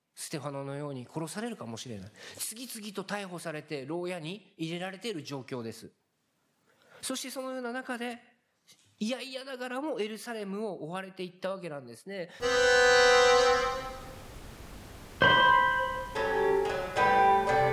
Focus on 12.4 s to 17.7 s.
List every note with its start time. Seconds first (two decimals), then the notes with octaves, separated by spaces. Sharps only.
12.42 B3 C4
15.22 C5 B5 C6
16.15 F#3 C#4 G4 A4
16.65 F#3 G#3
16.96 A2 G3 G4 B4
17.47 C3 A4 D5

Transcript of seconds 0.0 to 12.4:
ステファノのように殺されるかもしれない。次々と逮捕されて牢屋に入れられている状況です。そしてそのような中で、いやいやながらもエルサレムを追われていったわけなんですね。